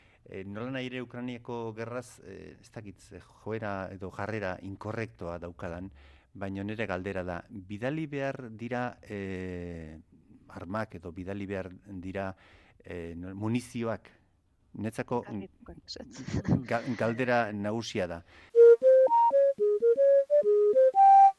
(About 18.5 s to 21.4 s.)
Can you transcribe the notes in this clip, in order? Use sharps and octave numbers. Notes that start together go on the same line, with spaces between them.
A#4
C5
A#5
C#5
G#4
A#4
C#5
D5
G#4
C5
G5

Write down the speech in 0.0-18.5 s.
Eh, nola nahi ere Ukrainiako gerraz, eh, ez dakit, joera edo jarrera inkorrektoa daukadan, baina nire galdera da, bidali behar dira eh, armak edo bidali behar dira no- munizioak, netzako ga, galdera nagusia da.